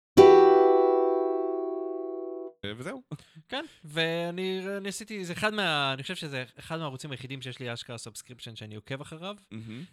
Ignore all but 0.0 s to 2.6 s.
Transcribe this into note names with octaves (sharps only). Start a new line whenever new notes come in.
E4 F#4 G4 B4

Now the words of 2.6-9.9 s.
ו- וזהו. כן, ואני אני עשיתי, זה אחד מה... אני חושב שזה אחד מהערוצים היחידים שיש לי אשכרה subscription שאני עוקב אחריו, מהמם.